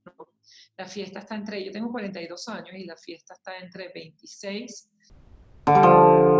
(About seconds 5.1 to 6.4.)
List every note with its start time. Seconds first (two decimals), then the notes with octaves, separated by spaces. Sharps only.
5.67 D3
5.75 G3
5.83 F3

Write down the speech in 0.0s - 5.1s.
La fiesta está entre, yo tengo 42 años y la fiesta está entre 26